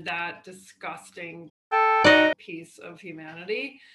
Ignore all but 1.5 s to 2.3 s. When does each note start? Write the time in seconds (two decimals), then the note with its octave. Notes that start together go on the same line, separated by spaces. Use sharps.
1.72 A4 G5
2.04 D#4 F#4 D5 D#5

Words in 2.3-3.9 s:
piece of humanity.